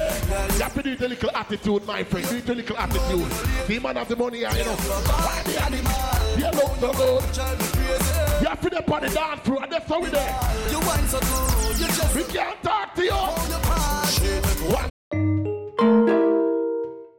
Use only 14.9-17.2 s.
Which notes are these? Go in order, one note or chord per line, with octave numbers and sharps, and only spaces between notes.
G2 D#4 D5
G#4
A3 A#4 C6
E4 G4 E5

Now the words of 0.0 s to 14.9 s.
You have to do it a little attitude, my friend. Do it a little attitude. The man have the money, you know. Why the animal? You look so good. You have to be on the dance floor, and that's how we there. You wine so good, you just We can't talk to you. One